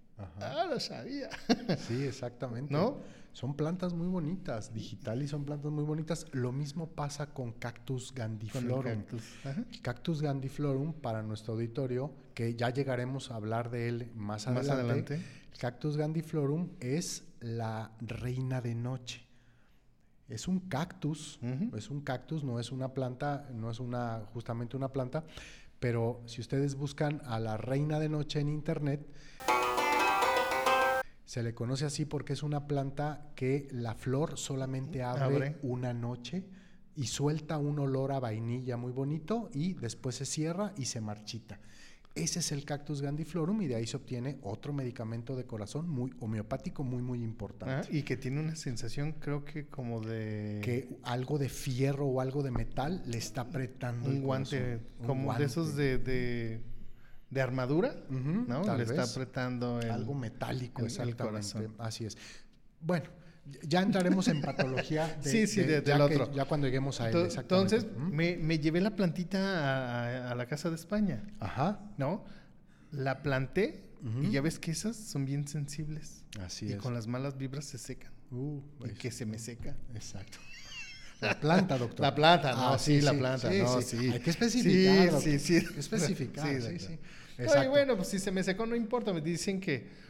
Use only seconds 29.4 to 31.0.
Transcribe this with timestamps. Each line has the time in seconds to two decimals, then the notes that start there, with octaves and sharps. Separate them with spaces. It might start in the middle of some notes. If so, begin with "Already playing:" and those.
Already playing: C4
29.48 B2
29.63 B3
29.77 B3 D4
29.92 B2
29.99 G3 G4
30.07 B2
30.22 C3 B3 B4
30.36 B3
30.51 C3
30.66 B3 C4 C5
30.81 C3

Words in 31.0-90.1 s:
se le conoce así porque es una planta que la flor solamente abre, Abre. una noche y suelta un olor a vainilla muy bonito y después se cierra y se marchita. Ese es el cactus gandiflorum y de ahí se obtiene otro medicamento de corazón muy homeopático muy muy importante. Ah, y que tiene una sensación, creo que como de... que algo de fierro o algo de metal le está apretando el un guante, corazón. Un como guante. de esos de, de, de armadura, ¿no? Le está apretando el, algo metálico, el- el corazón. Así es. Bueno, ya entraremos en patología de, Sí, sí, de- del otro. ya cuando lleguemos a él. Exactamente. Entonces, me, me llevé la plantita a, a la casa de España, Ajá, ¿no? La planté y ya ves que esas son bien sensibles. así y es. con las malas vibras se secan. Uh, Y pues, que se me seca. Exacto. La planta, doctor. La planta, no, Ah, sí, la planta, no, sí. Hay que especificar. Sí, sí, sí. Especificar, Sí, sí, sí. Oye, Exacto. bueno, pues si se me secó no importa, me dicen que